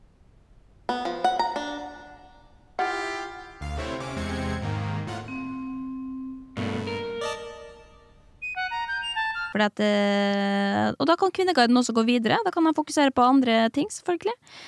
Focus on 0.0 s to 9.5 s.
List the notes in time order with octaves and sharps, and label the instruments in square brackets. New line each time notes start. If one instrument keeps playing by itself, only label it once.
[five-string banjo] B3
F3
F#5
A#5
D4
[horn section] E4 F4 G4 [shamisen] F#5
[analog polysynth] D2 F5
C3 A3 C4 E4 C#5
C3 C#4 D6
E2 C3 G#3 C4 G#6 C#7
G#2 D#3 A#3
A2 F4 F#5
[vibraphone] C4
[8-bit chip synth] G2 [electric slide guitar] B2 A3 A#3
[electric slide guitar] A#4
[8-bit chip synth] D5 D#5 A5
[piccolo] D#7
F#5
A#5
G6
F7
A5
F6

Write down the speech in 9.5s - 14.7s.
At, eh, og da kan Kvinneguiden også gå videre. Da kan man fokusere på andre ting, selvfølgelig.